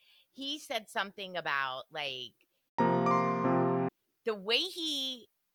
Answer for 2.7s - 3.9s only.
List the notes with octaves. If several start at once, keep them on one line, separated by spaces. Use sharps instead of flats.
C3 F3 A#3 A#5
D6
C6
C3 F3 C4